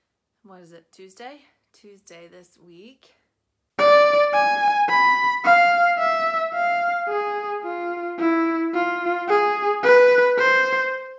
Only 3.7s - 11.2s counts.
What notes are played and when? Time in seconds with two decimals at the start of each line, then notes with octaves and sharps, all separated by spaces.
3.79 D5
4.33 G#5
4.89 B5
5.44 F5
5.98 E5
6.54 F5
7.09 G#4
7.64 F4
8.18 E4
8.74 F4
9.28 G#4
9.83 B4
10.38 C5